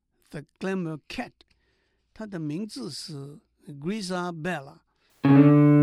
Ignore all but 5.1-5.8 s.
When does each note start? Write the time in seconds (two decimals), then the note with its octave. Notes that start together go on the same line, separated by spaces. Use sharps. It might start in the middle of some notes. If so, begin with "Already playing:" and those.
5.25 C#3
5.35 D3